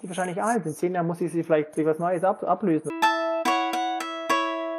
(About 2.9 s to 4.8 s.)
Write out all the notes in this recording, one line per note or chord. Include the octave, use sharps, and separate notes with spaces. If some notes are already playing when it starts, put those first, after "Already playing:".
Already playing: E4
E5 A5
E4 C#5 F#5
F#5
E5
E4 C#5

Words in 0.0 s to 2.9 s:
die wahrscheinlich alt, in zehn Jahren muss ich sie vielleicht durch was Neues ab, ablösen